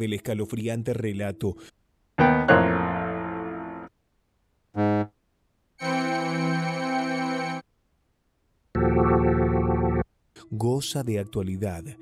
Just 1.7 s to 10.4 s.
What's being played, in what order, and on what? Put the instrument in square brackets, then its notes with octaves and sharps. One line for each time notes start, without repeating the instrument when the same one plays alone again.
[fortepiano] D#2 D#3 B3 B4 G5
A1 F2 A#3 C5 C#5 F#6
[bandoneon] G#2
[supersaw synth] E3 C4 G5 C#7
[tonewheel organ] D#2 A#2 F3 F#4 G4 A4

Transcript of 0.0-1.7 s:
del escalofriante relato